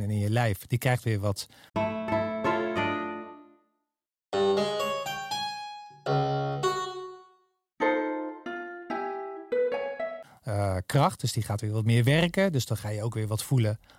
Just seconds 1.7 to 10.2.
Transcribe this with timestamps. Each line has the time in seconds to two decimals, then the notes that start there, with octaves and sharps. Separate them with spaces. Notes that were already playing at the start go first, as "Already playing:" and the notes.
1.76 A3 E4
2.08 E4 A4
2.44 E4 F4 A4 C#5
2.75 D4 D5 D#5
4.33 G2
4.57 G#3
4.80 C#5
5.06 G5
5.31 G#5
6.06 C#2
6.63 F#4
7.80 D#4 F4 A4 C5
8.46 F4
8.90 E4 G4 G#5
9.52 B4
9.72 C#5 G#5
10.00 E5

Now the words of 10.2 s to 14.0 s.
uh, kracht. Dus die gaat weer wat meer werken. Dus dan ga je ook weer wat voelen